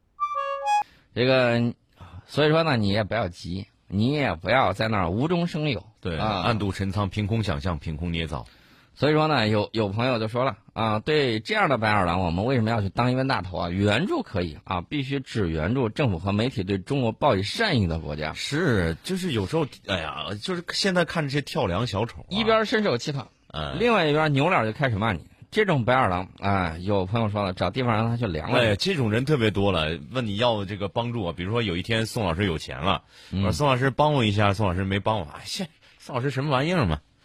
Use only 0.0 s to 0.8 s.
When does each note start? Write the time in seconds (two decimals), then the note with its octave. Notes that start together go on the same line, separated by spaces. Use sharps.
0.21 D6
0.36 C#5
0.65 G#5